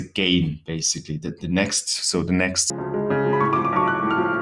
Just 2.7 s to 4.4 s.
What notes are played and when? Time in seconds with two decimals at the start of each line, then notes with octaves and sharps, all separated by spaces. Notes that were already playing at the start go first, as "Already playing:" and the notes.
Already playing: C#3 F3 G#3
2.78 D2
2.94 G#3
3.10 C#3
3.26 F3
3.33 B5
3.40 A2 C#6
3.53 D6
3.56 F3
3.65 D6
3.72 B1 C#6
3.87 B1 F#6
4.03 A2
4.10 F6
4.18 F3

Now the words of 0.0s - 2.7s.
gain basically. The, the next so the next